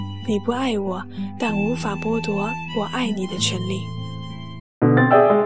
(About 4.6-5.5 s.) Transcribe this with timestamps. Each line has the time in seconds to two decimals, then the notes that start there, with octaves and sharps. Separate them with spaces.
4.82 B2 D3
4.97 C4 A6
5.11 G#4 D5 E5 G5 E6
5.30 G#3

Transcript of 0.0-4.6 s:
你不爱我，但无法剥夺我爱你的权利。